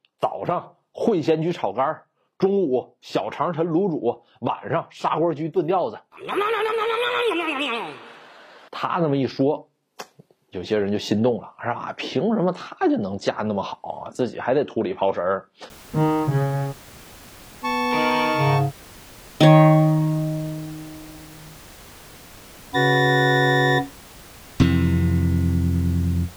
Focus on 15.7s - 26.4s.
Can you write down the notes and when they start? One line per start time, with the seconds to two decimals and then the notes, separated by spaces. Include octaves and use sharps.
15.95 D#3
16.31 C#3
17.64 B3 A5 C#6
17.93 D#4 A#4
18.36 G#2 C#3
19.40 D#3 C#5
22.74 C#3 F#4 B4 A6 A#6
24.60 F2 C3 E3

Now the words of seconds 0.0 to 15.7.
早上烩鲜焗炒肝，中午小肠陈卤煮，晚上砂锅居炖吊子。他那么一说，有些人就心动了，是吧？凭什么他就能嫁那么好啊？自己还得土里刨食儿？